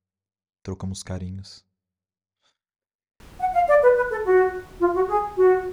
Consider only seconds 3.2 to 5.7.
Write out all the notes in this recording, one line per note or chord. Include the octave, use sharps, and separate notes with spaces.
F#5
F5
D5
B4
B4
A4
F#4
F4
F#4
G#4
F#4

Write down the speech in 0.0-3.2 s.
trocamos carinhos.